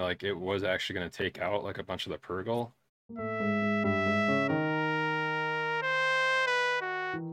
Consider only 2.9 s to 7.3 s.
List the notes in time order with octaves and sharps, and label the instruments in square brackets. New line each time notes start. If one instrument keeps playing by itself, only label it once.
[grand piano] A#3
[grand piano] A2 A3 [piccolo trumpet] E5
[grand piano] G#2 G#3
G#2 G#3
[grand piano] G2 G3 [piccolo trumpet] E5
[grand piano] G#2 G#3
C#3 C#4
[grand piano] D#3 D#4 [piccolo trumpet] A#4
[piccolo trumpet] C5
B4
F#4
[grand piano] E3 E4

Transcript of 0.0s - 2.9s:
like it was actually going to take out like a bunch of the Purgle,